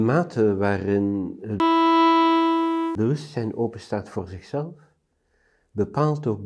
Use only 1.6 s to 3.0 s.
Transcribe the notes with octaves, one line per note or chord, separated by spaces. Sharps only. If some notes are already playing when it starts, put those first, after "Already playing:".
Already playing: E4